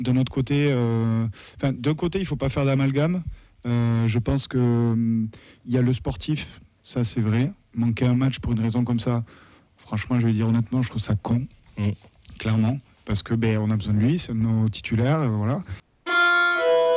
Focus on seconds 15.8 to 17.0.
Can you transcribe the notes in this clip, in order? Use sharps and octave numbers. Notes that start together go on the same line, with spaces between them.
F4 C#6
B4 E5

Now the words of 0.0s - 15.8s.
D'un autre côté, euh, enfin d'un côté, il faut pas faire d'amalgame. Euh, je pense que hum, il y a le sportif, ça c'est vrai. Manquer un match pour une raison comme ça, franchement, je vais dire honnêtement, je trouve ça con, Mm. clairement, parce que ben on a besoin de lui, c'est de nos titulaires, euh, voilà.